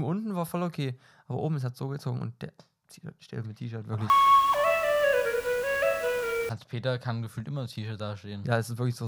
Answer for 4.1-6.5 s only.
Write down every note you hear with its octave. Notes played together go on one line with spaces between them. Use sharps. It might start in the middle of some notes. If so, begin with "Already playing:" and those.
Already playing: C#6
D5
E5
D5
C#5
B4
A#4
B4
B4
C#5
E5
B4
A#4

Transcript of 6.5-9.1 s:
Hans-Peter kann gefühlt immer im T-Shirt dastehen. Ja, es ist wirklich so.